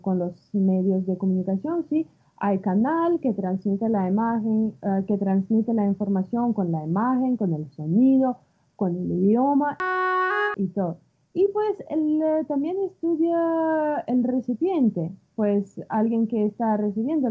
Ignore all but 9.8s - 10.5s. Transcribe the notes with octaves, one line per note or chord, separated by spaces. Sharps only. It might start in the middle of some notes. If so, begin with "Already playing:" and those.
Already playing: F#4
G#4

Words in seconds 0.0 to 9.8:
con los medios de comunicación, sí, hay canal que transmite la imagen, eh, que transmite la información con la imagen, con el sonido, con el idioma